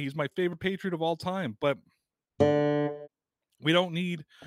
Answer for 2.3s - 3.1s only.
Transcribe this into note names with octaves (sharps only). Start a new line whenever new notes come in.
D3